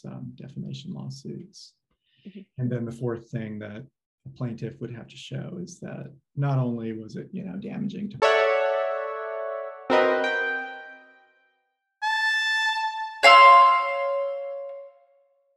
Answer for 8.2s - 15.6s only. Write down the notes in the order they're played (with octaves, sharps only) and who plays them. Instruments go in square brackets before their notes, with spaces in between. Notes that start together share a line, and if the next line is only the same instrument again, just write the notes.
[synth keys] A4 C#5 D5 E5 F#5
C4 F#4 A#4 B4 D#5
G5
[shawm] A5
[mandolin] C#5 F5 C6 E6